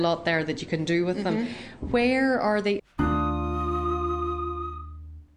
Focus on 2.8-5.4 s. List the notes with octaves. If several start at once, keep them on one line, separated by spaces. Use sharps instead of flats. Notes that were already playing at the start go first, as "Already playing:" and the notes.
D#2 D#3 A3 D4 F4 D#6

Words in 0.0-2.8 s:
a lot there that you can do with mm-hmm. them. Where are they?